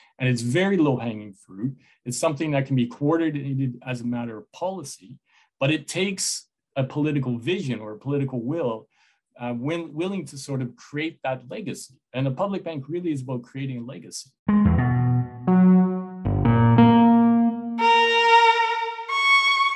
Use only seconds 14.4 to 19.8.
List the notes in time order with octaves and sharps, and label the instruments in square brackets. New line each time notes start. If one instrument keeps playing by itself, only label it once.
[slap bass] G#3
E2
B2
[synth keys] F#3
[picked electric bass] G1
A#2
A#3
[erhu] A#4
C#6